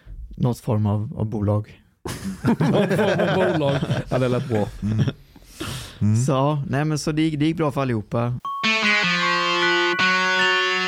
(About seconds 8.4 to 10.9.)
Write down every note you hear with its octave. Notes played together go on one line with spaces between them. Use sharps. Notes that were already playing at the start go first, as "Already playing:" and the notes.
C#6
A3
G#3 F#6 B6 D7 F#7
F3
C#6
F#6 B6 D7 F#7
F#3 F#6
A6 F7